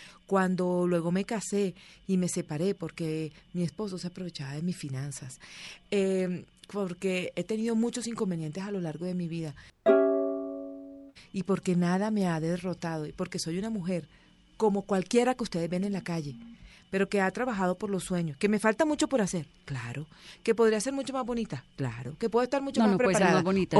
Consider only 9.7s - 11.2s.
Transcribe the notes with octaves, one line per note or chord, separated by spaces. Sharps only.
C#4 G4 C#5 E5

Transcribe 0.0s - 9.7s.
Cuando luego me casé y me separé porque mi esposo se aprovechaba de mis finanzas. Eh, porque he tenido muchos inconvenientes a lo largo de mi vida